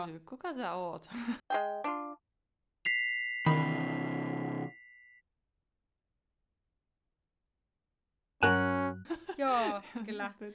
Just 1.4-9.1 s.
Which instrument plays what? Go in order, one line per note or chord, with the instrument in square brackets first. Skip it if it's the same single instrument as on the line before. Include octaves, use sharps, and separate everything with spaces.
[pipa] G#3 G#4 G5
D4 F4
[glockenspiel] B6 C7 F7
[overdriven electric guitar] C3 E3 [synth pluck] D#3 B5
[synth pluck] G2 F#3 [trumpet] C#4 [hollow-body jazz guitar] F#4 A#4 G#5 [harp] F#6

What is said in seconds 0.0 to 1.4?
se kysyy, kuka sä oot?